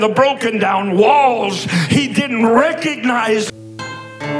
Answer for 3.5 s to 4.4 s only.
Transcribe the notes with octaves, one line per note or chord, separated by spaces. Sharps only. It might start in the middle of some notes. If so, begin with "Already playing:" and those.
Already playing: A2
C5
D3 A3